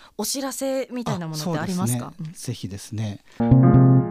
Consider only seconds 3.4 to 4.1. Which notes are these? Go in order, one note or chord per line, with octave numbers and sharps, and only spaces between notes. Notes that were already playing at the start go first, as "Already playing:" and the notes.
Already playing: A#2
C3
F3 G#3
C3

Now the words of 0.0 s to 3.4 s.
お知らせみたいなものってありますか、ね、ぜひですね。